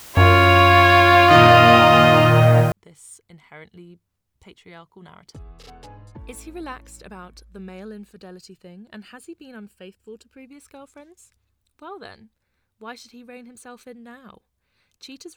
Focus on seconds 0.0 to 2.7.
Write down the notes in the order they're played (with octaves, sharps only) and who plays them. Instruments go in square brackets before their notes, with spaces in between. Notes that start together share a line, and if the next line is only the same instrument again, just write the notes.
[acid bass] F#2 [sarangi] F4 [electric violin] C#5
[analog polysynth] A#2 D#3 [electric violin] D#5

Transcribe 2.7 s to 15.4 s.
this inherently patriarchal narrative. Is he relaxed about the male infidelity thing and has he been unfaithful to previous girlfriends? Well, then, why should he rein himself in now? Cheaters